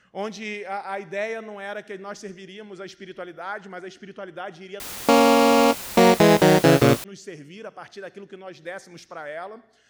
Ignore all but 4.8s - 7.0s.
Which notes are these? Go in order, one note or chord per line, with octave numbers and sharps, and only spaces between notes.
A#3 C#4
F#3 A#3
E3 G#3
D#3 F#3
C#3 E3
A#2 C#3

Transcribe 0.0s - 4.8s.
onde a, a ideia não era que nós serviríamos a espiritualidade, mas a espiritualidade iria